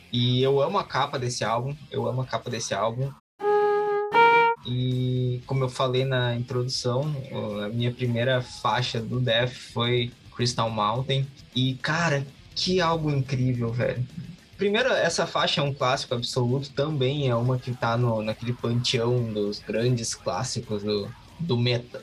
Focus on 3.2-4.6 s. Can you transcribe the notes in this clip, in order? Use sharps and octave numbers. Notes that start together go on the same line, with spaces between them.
G#4
A#4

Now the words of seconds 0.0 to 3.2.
E eu amo a capa desse álbum, eu amo a capa desse álbum.